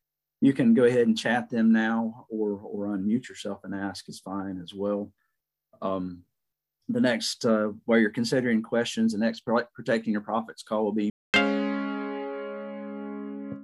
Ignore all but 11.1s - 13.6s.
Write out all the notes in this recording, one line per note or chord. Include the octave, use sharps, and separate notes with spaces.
G#3 C#4 C5 F5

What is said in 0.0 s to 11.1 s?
you can go ahead and chat them now or, or unmute yourself and ask is fine as well. Um, the next, uh, while you're considering questions, the next Protecting Your Profits call will be